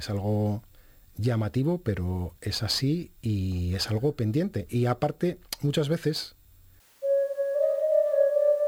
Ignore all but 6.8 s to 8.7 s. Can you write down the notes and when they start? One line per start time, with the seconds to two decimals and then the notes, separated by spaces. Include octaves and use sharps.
7.03 C#5
7.31 C#5
7.55 D5
7.61 D#5
7.90 D5
8.05 D5
8.12 C#5
8.34 D5